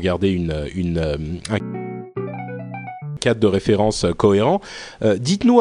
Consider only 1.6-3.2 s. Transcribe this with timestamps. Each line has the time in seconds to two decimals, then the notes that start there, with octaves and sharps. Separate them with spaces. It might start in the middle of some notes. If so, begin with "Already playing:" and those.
Already playing: B2 F#3 A3 C#4
1.74 F#4
2.16 B2 F#3 C#4 G4
2.27 D5
2.34 G5
2.38 F#5
2.48 B4
2.59 E5
2.74 G5
2.87 F#5
3.02 D3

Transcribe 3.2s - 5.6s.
cadre de référence cohérent. Dites-nous